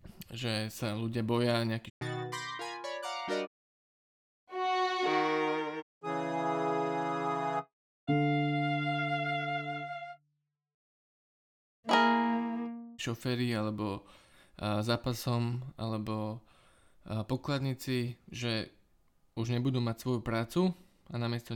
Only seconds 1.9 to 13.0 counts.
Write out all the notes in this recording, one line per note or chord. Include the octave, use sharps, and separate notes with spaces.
B2 D#3 F#4 A6
B5 C6 D6 G6 A#6
F4 A#4 G#5 B5
C#5 D5 B5
F5 F#5 A#5 D6 F#6
G3 D4 F#4 A#4 D5 D#5
F#4
D#3 A#4
C#3 E3 G#4 D#6
D3 F5
A#3 E4 G#4 A#4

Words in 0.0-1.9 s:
že sa ľudia boja nejakí